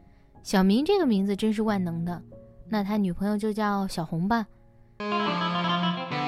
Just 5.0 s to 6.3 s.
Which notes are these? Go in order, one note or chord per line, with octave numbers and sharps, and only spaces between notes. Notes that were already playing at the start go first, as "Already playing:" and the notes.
Already playing: G#3
F4
E4
F3 D4
E4
F4
E4
F4
E4
C4
D3 B3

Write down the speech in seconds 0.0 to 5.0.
小明这个名字真是万能的。那他女朋友就叫小红吧。